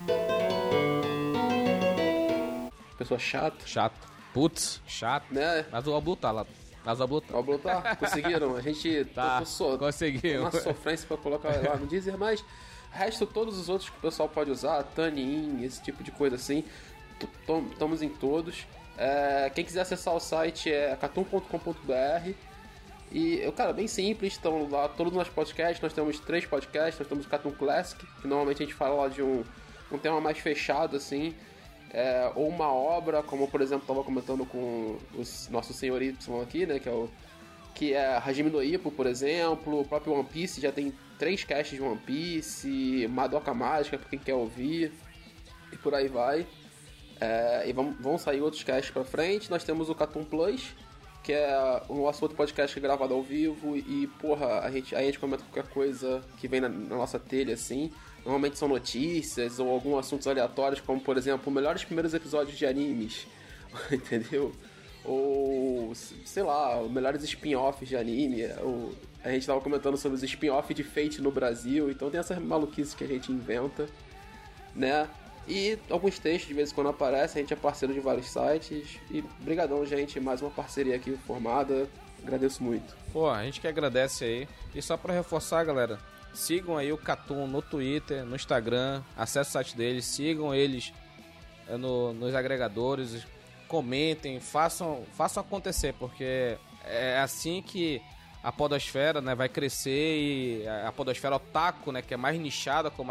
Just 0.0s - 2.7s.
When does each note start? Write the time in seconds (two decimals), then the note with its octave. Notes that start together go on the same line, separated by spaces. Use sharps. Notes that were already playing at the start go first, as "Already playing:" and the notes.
Already playing: F3
0.08 A3 B4
0.29 C5
0.40 F#3
0.50 B4
0.71 D3
1.03 D3
1.34 B3 A#4
1.50 C5
1.65 F#3 C#5
1.81 C#5
1.97 E4 B4
2.29 B2 A#4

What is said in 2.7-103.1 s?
pessoa chata, Chato. Putz, chato. né, Mas o Oblu tá lá. Mas o Oblu tá. Ó, Bruno, tá, conseguiram, a gente Tá, tô, tô so- conseguiu. uma sofrência pra colocar lá no Deezer, mas resto todos os outros que o pessoal pode usar, Tanin, esse tipo de coisa assim, estamos em todos. É, quem quiser acessar o site é catum.com.br e, cara, bem simples, estão lá todos os nossos podcasts, nós temos três podcasts, nós temos o Catum Classic, que normalmente a gente fala lá de um, um tema mais fechado, assim, é, ou uma obra, como por exemplo, estava comentando com o nosso senhor Y aqui, né, que é o que é Hajime no Ippo, por exemplo, o próprio One Piece já tem três casts de One Piece, Madoka Mágica pra quem quer ouvir, e por aí vai. É, e vão, vão sair outros casts pra frente. Nós temos o Catum Plus, que é o nosso outro podcast gravado ao vivo, e porra, a gente, a gente comenta qualquer coisa que vem na, na nossa telha assim. Normalmente são notícias ou alguns assuntos aleatórios, como por exemplo, melhores primeiros episódios de animes, entendeu? ou sei lá, melhores spin-offs de anime. Ou, a gente tava comentando sobre os spin-offs de Fate no Brasil, então tem essas maluquices que a gente inventa, né? E alguns textos de vez em quando aparecem, a gente é parceiro de vários sites. E brigadão, gente, mais uma parceria aqui formada. Agradeço muito. Pô, a gente que agradece aí. E só pra reforçar, galera, sigam aí o Catum no Twitter, no Instagram, acesse o site deles, sigam eles é, no- nos agregadores, comentem, façam, façam acontecer, porque é assim que a podosfera, né, vai crescer e a podosfera otaku, né, que é mais nichada como